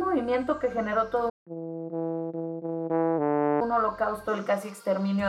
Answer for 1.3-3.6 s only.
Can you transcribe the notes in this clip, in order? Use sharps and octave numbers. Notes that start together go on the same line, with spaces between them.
E3
E3
E3
E3
E3
D3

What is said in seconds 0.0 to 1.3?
movimiento que generó todo